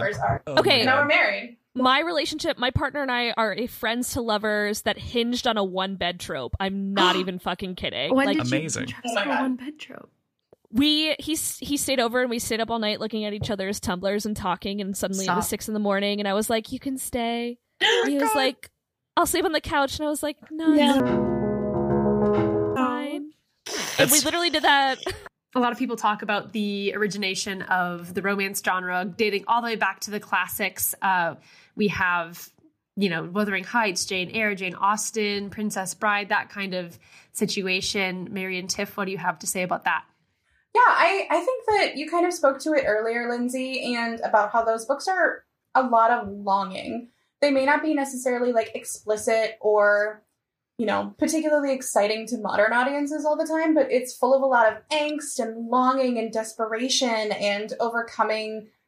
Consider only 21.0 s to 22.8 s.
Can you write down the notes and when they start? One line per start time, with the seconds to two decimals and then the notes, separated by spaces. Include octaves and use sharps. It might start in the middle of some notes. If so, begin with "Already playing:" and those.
Already playing: B2 B3
21.09 C#2
21.26 C#2
21.42 G#3
21.58 B2
21.74 C#2
21.90 C#2
22.05 G#3
22.22 G#3
22.37 A2
22.54 G#3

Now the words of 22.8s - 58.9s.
fine. And we literally did that. A lot of people talk about the origination of the romance genre, dating all the way back to the classics. Uh, we have, you know, Wuthering Heights, Jane Eyre, Jane Austen, Princess Bride, that kind of situation. Mary and Tiff, what do you have to say about that? Yeah, I, I think that you kind of spoke to it earlier, Lindsay, and about how those books are a lot of longing. They may not be necessarily like explicit or, you know, particularly exciting to modern audiences all the time, but it's full of a lot of angst and longing and desperation and overcoming